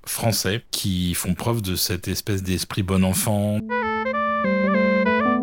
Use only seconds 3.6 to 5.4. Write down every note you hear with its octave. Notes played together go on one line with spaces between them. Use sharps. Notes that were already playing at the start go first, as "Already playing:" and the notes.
Already playing: A3
B4
A4
C5
D5
G3 C5
G3 D5
A3 C5
A3 B4
B3 D5